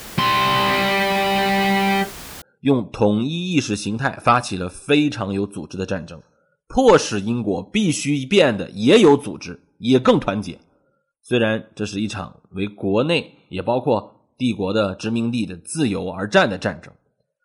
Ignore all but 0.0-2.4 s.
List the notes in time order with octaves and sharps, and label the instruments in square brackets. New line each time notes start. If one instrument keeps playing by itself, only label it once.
[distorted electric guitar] G3 C6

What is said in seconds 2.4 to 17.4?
用统一意识形态发起了非常有组织的战争，迫使英国必须变得也有组织，也更团结。虽然这是一场为国内也包括帝国的殖民地的自由而战的战争，